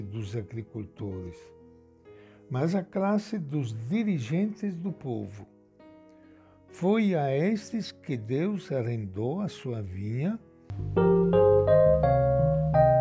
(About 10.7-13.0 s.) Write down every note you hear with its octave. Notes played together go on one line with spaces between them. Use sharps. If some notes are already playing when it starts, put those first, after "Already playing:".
Already playing: G2
G1
F3 G4 A#4
G1
G2 G#4 C5
G1
D#3 C5 D#5
C#2
C3 C#5 F5
C#2
D#3
C#2
C3 D#5 G5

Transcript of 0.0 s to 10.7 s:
dos agricultores, mas à classe dos dirigentes do povo. Foi a estes que Deus arrendou a sua vinha